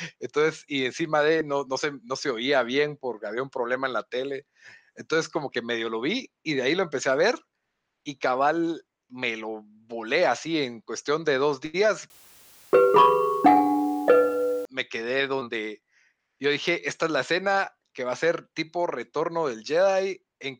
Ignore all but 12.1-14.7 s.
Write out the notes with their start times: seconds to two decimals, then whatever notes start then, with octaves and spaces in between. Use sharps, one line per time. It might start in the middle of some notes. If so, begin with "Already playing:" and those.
12.73 G4 B4
12.94 G#4 B5 C#6
13.44 D4 F#5 G#5
14.08 B4 D#5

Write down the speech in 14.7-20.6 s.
Me quedé donde yo dije, esta es la escena que va a ser tipo retorno del Jedi en